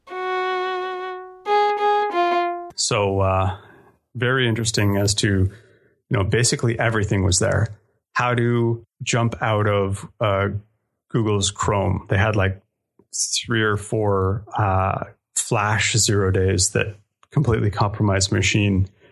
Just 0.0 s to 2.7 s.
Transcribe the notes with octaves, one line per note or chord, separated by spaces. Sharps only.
F#4
G#4
G#4
F4